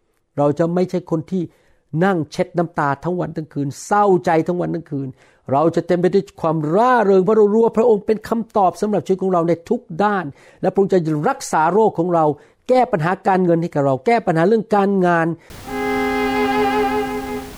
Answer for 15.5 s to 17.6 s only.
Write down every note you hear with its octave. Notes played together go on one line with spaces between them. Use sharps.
C4 G#4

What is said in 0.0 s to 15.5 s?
เราจะไม่ใช่คนที่นั่งเช็ดน้ำตาทั้งวันทั้งคืน เศร้าใจทั้งวันทั้งคืนเราจะเต็มไปด้วยความร่าเริงเพราะเรารู้ว่าพระองค์เป็นคำตอบสำหรับชีวิตของเราในทุกด้านและพระองค์จะรักษาโรคของเราแก้ปัญหาการเงินให้กับเรา แก้ปัญหาเรื่องการงาน